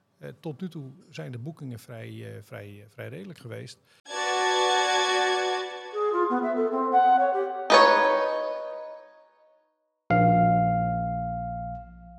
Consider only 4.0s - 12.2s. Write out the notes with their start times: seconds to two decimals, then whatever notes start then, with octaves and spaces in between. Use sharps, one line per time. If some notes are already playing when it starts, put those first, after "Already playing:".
4.10 F#4 B4 D5 A5 G#6
5.93 G#4
6.12 F4
6.29 B3
6.42 E5
6.55 A4
6.71 C4
6.92 F#5
7.19 C#5
7.33 G4
7.70 D#4 B4 C#5
10.10 A#1 F5